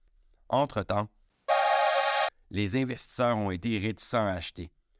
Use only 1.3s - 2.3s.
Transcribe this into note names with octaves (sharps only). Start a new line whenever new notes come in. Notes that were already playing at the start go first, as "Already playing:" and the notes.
C#5 D#5 F5 G5 G#5 A#6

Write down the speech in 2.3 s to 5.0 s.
les investisseurs ont été réticents à acheter.